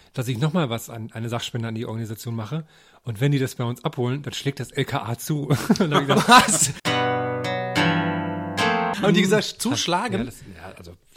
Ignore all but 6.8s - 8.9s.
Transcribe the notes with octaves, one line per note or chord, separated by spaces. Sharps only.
G2 B2 B3 B4 F#5
F#3
G2 E3 F3 E5
F2 A3 A#3 C4 G#4